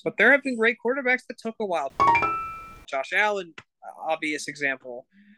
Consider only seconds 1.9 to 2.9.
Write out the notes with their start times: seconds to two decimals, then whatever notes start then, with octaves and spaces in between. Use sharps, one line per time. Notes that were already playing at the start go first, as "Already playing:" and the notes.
2.00 C#6
2.07 A#5
2.15 D7
2.22 E6